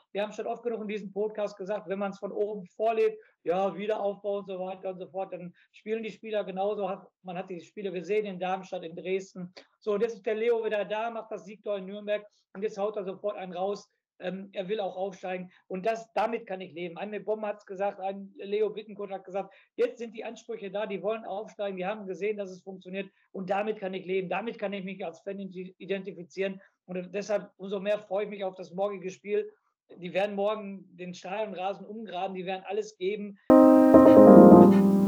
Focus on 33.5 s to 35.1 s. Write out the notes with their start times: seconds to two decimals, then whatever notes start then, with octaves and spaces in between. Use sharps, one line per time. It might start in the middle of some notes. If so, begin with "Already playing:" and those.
Already playing: C4 D#4
33.94 C4 D#4
34.05 C4 D#4
34.16 G#3 C4
34.26 G3 A#3
34.35 F3 G#3
34.43 G3
34.51 F3 G#3
34.60 G3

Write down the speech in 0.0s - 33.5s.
Wir haben schon oft genug in diesem Podcast gesagt, wenn man es von oben vorlebt, ja, Wiederaufbau und so weiter und so fort, dann spielen die Spieler genauso. Man hat die Spiele gesehen in Darmstadt, in Dresden. So, und jetzt ist der Leo wieder da, macht das Siegtor in Nürnberg und jetzt haut er sofort einen raus. Ähm, er will auch aufsteigen. Und das, damit kann ich leben. Anne Bomb hat es gesagt, ein Leo Bittenkurt hat gesagt, jetzt sind die Ansprüche da, die wollen aufsteigen, die haben gesehen, dass es funktioniert. Und damit kann ich leben. Damit kann ich mich als Fan identifizieren. Und deshalb umso mehr freue ich mich auf das morgige Spiel die werden morgen den Stadionrasen umgraben, die werden alles geben.